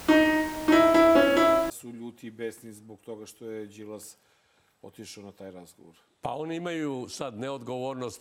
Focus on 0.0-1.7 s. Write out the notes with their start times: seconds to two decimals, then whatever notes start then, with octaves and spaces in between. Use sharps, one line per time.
0.08 D#4
0.68 D#4
0.72 E4
0.94 E4
1.15 C#4
1.37 E4